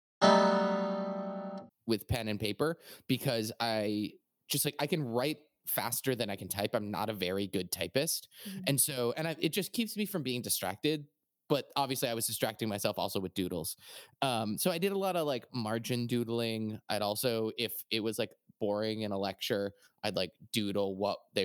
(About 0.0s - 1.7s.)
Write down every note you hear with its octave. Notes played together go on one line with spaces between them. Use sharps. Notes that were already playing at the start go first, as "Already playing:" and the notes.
F#3 G3 A3 B3 D#4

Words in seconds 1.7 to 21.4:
with pen and paper because I just like I can write faster than I can type. I'm not a very good typist. Mhm. And so and I, it just keeps me from being distracted but obviously I was distracting myself also with doodles. Um, so I did a lot of like margin doodling. I'd also, if it was like boring in a lecture, I'd like doodle what they